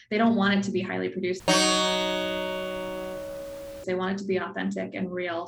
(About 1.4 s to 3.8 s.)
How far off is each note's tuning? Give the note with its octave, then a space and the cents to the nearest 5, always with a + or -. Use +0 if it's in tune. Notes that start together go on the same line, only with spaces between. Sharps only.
F#3 +10 D#4 +0